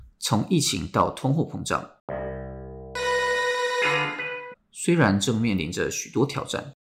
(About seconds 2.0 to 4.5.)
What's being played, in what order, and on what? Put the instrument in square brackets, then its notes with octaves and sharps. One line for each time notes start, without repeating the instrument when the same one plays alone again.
[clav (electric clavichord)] C2
[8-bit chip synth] B4 A#6
[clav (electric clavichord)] D3 F4 G#4
B4